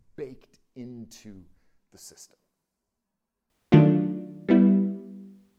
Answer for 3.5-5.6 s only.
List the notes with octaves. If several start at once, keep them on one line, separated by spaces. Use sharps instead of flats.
D#3 F#3 A3 D4 F4
G3 B3 E4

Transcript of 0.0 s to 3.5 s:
baked into the system.